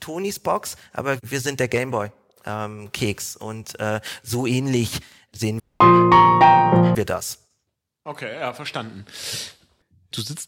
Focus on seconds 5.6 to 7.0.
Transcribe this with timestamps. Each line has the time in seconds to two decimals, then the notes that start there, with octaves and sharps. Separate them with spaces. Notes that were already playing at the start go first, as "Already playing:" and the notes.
5.80 A#2 F3 C6 D#6
6.12 A#5 C#6
6.41 G5 A#5
6.72 A#2 F3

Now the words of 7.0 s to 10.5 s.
wir das. Okay, ja, verstanden. Du sitzt